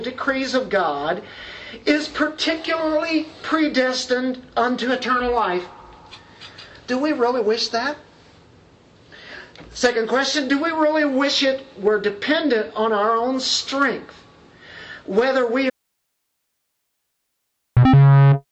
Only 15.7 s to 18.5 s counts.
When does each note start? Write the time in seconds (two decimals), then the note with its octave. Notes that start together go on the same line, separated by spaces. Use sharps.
17.77 B2
17.85 C4
17.93 C#3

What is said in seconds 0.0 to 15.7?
decrees of God is particularly predestined unto eternal life? Do we really wish that? Second question Do we really wish it were dependent on our own strength, whether we